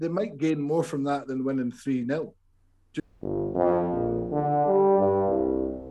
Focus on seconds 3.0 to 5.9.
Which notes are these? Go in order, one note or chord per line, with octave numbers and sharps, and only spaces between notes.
G1
F2
A#1
D3
G3
G2
C2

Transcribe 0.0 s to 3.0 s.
they might gain more from that than winning three 0 Do